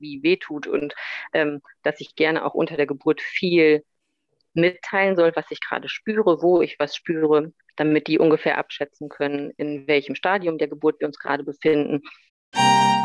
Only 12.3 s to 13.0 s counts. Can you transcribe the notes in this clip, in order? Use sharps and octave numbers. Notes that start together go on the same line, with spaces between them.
C3 G3 A#3 G5 A#5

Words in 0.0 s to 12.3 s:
wie wehtut und ähm, dass ich gerne auch unter der Geburt viel mitteilen soll, was ich gerade spüre, wo ich was spüre, damit die ungefähr abschätzen können, in welchem Stadium der Geburt wir uns gerade befinden.